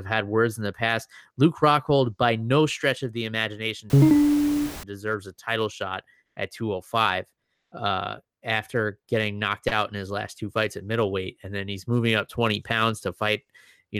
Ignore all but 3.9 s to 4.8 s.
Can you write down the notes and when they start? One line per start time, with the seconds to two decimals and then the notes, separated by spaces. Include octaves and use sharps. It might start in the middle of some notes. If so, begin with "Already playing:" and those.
3.93 C#3
4.02 D#4
4.11 D4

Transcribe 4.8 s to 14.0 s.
deserves a title shot at 205 uh, after getting knocked out in his last two fights at middleweight, and then he's moving up 20 pounds to fight, you